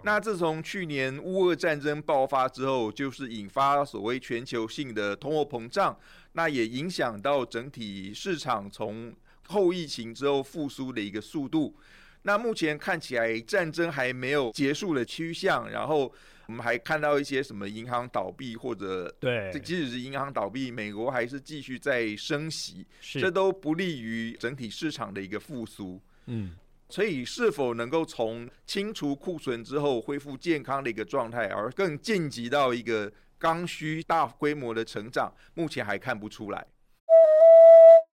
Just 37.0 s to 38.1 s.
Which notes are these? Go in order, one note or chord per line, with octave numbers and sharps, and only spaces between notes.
E5
D#5
E5